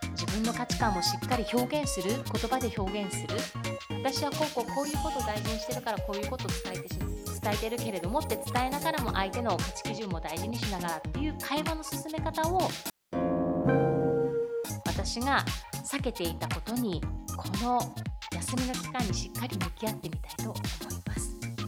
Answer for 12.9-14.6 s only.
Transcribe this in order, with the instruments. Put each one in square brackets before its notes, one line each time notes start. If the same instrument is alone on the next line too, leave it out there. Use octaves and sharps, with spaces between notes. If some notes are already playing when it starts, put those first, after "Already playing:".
[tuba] A1 [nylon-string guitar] F2
[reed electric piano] C#2 C4 G5 [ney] A#4